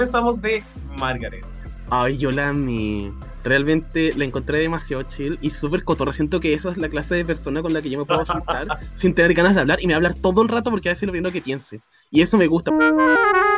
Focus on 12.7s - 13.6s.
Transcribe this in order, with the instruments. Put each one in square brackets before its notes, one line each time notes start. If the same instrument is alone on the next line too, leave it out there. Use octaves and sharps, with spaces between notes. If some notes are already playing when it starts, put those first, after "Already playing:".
Already playing: [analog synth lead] D#4
[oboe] A#4
C5
B4
[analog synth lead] G4 [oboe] A#4
[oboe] G#4
F#4
G#4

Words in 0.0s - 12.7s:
pensamos de Margaret? Ay, yo la amé. Realmente la encontré demasiado chill y súper cotorra. Siento que esa es la clase de persona con la que yo me puedo sentar sin tener ganas de hablar y me va a hablar todo el rato porque a veces lo primero que piense. Y eso me gusta